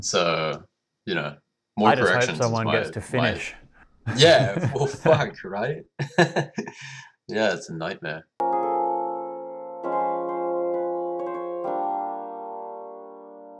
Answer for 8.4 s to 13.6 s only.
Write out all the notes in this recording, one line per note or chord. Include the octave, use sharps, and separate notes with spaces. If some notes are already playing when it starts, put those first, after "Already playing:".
Already playing: F3 A#3 C#4 A#4
G#4
A4
F3 G#3 C#4 B4
C5
B4
C5
B4
C#5
C5
C#5
G3 A#3 D4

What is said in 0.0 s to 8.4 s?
So you know, more I just hope corrections. is someone my- gets to my- finish. yeah. Well, fuck, right? yeah, it's a nightmare.